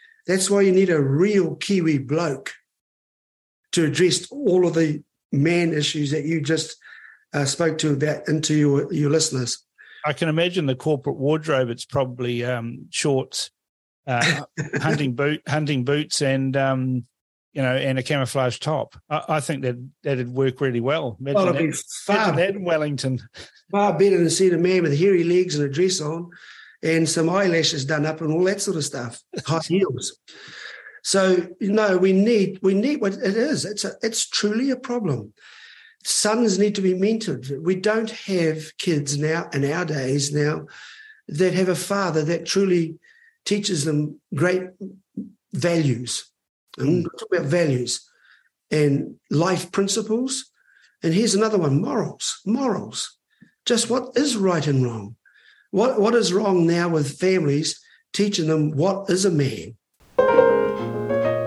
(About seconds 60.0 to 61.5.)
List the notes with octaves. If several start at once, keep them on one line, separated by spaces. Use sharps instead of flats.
G#3 C5
A#4
C#3 C5
G#3
G#3
A#2
G#3
A#2 C#5
A#2 D#5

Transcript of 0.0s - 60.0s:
That's why you need a real Kiwi bloke to address all of the man issues that you just uh, spoke to that into your your listeners. I can imagine the corporate wardrobe. It's probably um, shorts uh, hunting boot, hunting boots, and um, you know, and a camouflage top. I, I think that that'd work really well. Imagine well, it'd that, be far that in Wellington. Far better than seeing a man with hairy legs and a dress on, and some eyelashes done up and all that sort of stuff, high heels. So you know, we need we need what it is. It's a, it's truly a problem. Sons need to be mentored. We don't have kids now in our days now that have a father that truly teaches them great values. And mm. talk about values and life principles. And here's another one morals. Morals. Just what is right and wrong. What, what is wrong now with families teaching them what is a man?